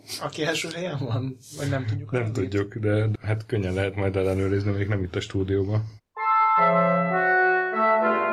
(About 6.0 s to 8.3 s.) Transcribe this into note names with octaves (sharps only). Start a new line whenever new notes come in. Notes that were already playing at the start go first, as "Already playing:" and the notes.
A5 C6 E6
C#3 F3 E5
F#4
A3 E5
E2 G2 A3 F4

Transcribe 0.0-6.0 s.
aki első helyen van? Vagy nem tudjuk? Nem tudjuk, de hát könnyen lehet majd ellenőrizni, még nem itt a stúdióban,